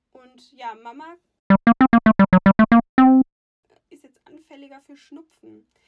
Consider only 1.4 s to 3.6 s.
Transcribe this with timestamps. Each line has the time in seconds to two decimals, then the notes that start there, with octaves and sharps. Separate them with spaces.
1.50 G3
1.67 A#3
1.81 C4
1.93 A#3
2.06 A3
2.19 G3
2.33 F#3
2.46 G3
2.59 A3
2.72 A#3
2.98 C4